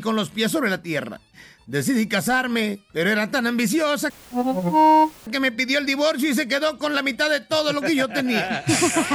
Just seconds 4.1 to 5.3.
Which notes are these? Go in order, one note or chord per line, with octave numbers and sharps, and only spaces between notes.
B3
C4
F#3
F3
D#4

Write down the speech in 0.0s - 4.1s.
con los pies sobre la tierra. Decidí casarme, pero era tan ambiciosa